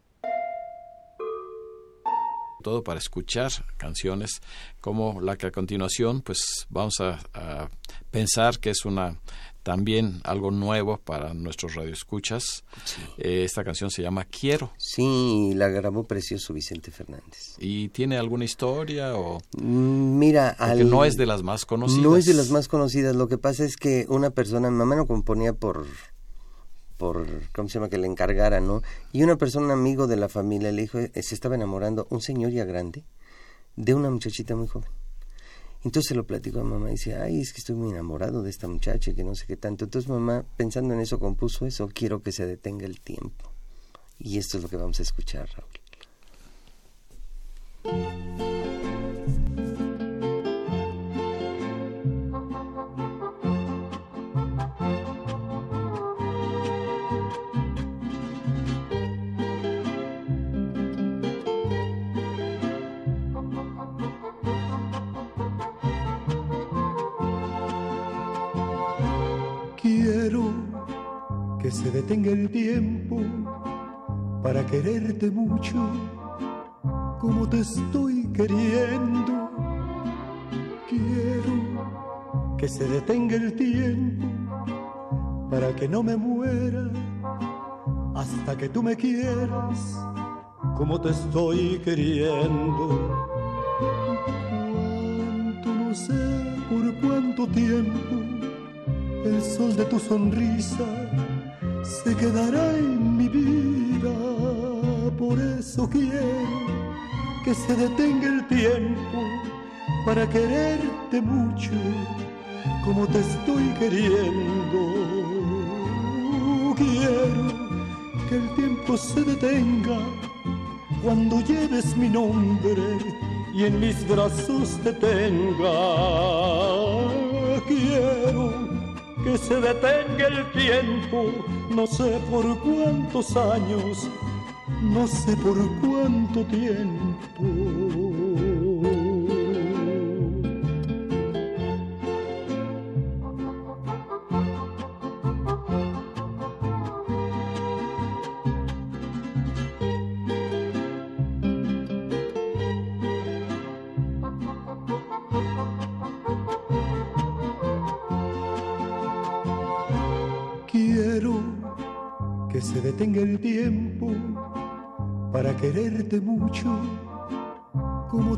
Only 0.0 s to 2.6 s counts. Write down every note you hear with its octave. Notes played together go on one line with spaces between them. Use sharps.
E5 F5
F#4 A4 D6
A5 A#5